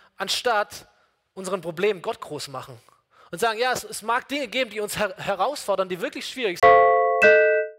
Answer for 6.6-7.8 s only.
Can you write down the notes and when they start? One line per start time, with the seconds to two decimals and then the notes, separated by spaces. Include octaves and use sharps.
6.63 A4 C5 F5 C#6 B6
7.22 A4 D#5 F#6 G6 B6 E7